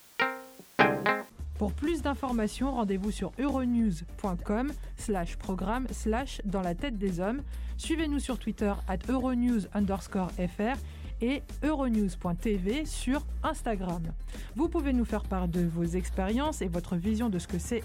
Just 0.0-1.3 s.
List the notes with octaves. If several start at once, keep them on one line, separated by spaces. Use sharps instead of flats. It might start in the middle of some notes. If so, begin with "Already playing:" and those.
C4 A#4
C2 D3 G#3 C4 G5 G#5
G#3 C4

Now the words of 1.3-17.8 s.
Pour plus d'informations, rendez-vous sur euronews.com slash programme slash dans la tête des hommes. Suivez-nous sur Twitter at euronews underscore fr et euronews.tv sur Instagram. Vous pouvez nous faire part de vos expériences et votre vision de ce que c'est